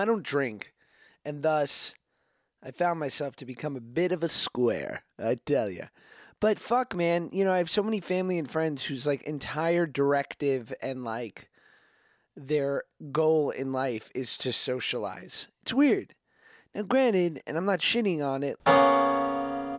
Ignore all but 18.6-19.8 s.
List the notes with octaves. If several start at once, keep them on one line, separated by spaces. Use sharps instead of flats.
C#3 A#3 B3 C#4